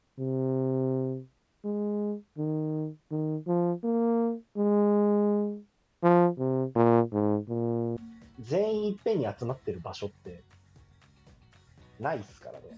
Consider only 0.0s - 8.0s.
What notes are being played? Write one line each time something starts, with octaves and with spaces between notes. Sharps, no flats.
C3
G#3
D#3
D#3
F3
A#3
G#3
F3
C3
A#2
G#2
A#2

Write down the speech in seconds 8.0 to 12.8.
全員いっぺんに集まってる場所って、ないっすからね。